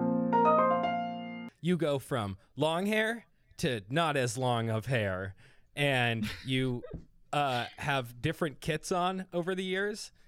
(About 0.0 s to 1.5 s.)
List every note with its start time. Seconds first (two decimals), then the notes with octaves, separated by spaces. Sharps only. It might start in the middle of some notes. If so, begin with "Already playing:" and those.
Already playing: A#2 F3 C4
0.33 A#4 A#5
0.45 D#5 D#6
0.58 C5 C6
0.70 F5
0.83 F5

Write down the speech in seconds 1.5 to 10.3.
You go from long hair to not as long of hair and you uh, have different kits on over the years.